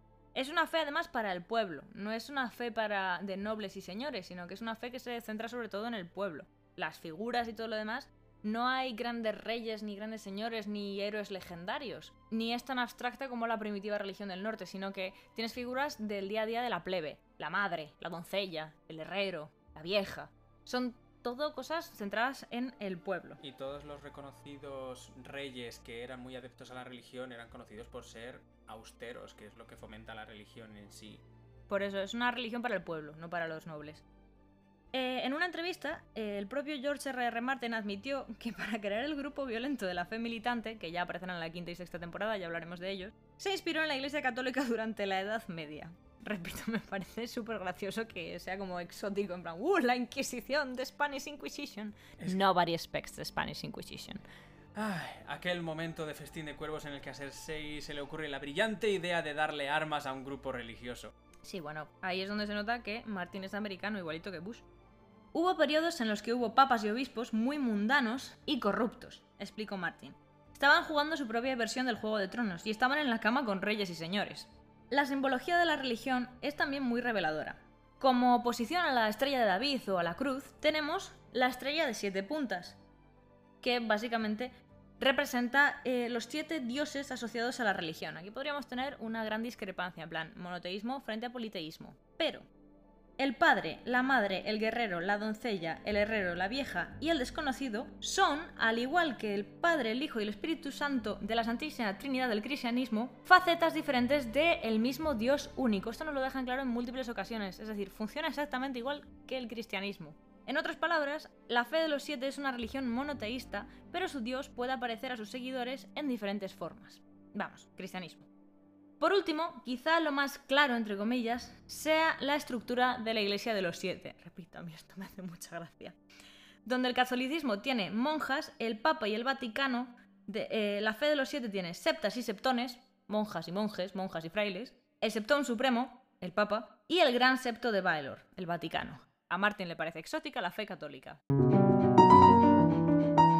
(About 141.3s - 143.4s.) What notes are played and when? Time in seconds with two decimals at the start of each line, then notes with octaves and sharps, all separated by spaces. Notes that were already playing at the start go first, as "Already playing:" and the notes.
Already playing: C#3
141.39 B2
141.53 G3
141.68 B2
141.83 B2
141.98 F#3 A#5
142.10 F#2 B5
142.22 A#5
142.28 A#3
142.43 D4
142.58 E3
142.72 E3
142.88 D4
143.03 D4
143.17 E3 A#5